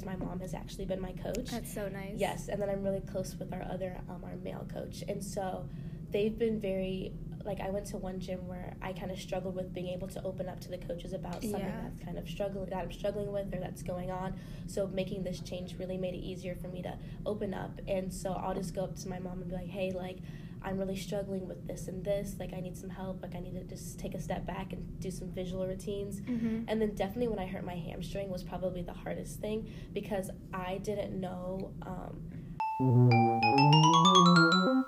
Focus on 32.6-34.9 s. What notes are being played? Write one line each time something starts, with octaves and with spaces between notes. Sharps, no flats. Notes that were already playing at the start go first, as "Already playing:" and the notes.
Already playing: A5
C3
A#2
B2
A#2 G5
A2 G#5
C#3
A5
D3
D#3 A#5
B5
E3 C#6
F#3 D6
C#6
F3
E6
E3 F6
F#3 E6
C4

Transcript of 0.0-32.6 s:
My mom has actually been my coach. That's so nice. Yes, and then I'm really close with our other um, our male coach, and so they've been very like I went to one gym where I kind of struggled with being able to open up to the coaches about something Yeah. that's kind of struggling that I'm struggling with or that's going on. So making this change really made it easier for me to open up, and so I'll just go up to my mom and be like, hey, like. I'm really struggling with this and this. Like, I need some help. Like, I need to just take a step back and do some visual routines. Mm-hmm. And then definitely when I hurt my hamstring was probably the hardest thing because I didn't know um,